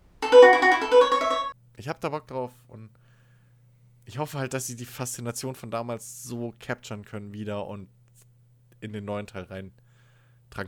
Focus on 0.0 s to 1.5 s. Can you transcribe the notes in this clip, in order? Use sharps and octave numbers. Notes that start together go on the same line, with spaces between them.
A4
B4
F#4
E4
F#4
E4
A4
B4
C#5
C#5
E5
C#5